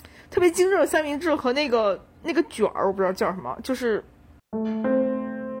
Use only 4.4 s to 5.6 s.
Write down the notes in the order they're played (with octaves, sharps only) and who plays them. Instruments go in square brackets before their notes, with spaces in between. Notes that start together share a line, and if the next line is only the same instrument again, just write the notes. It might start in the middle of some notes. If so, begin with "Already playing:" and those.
[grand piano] A3
C4